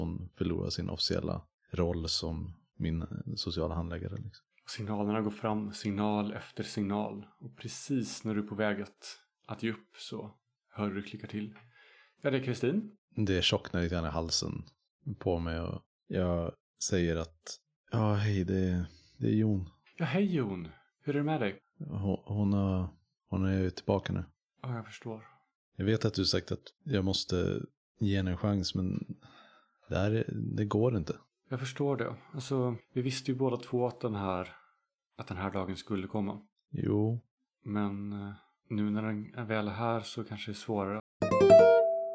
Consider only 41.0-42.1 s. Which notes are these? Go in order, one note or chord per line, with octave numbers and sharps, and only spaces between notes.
D#5
C5
G4
E5
A#4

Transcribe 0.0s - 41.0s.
hon förlorade sin officiella roll som min eh, sociala handläggare. Liksom. Signalerna går fram, signal efter signal. Och precis när du är på väg att, att ge upp så hör du klicka till. Ja, det är Kristin. Det tjocknar lite grann i halsen på mig och jag säger att ja, hej, det, det är Jon. Ja, hej Jon. Hur är det med dig? Hon, hon, har, hon är tillbaka nu. Ja, jag förstår. Jag vet att du sagt att jag måste ge henne en chans, men det, här, det går inte. Jag förstår det. Alltså, vi visste ju båda två att den här, att den här dagen skulle komma. Jo, Men eh, nu när den är väl här så kanske det är svårare